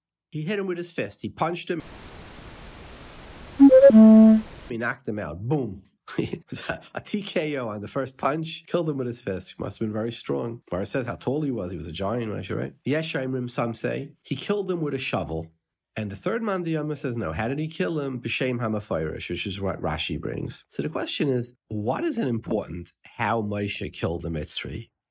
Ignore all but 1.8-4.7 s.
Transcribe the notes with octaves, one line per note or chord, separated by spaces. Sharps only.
C#4
C5
C#5
A3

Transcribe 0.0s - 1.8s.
he hit him with his fist. He punched him.